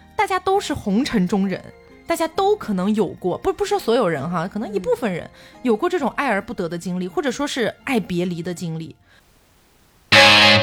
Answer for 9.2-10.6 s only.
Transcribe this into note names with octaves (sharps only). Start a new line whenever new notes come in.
G#2 C#5 G#5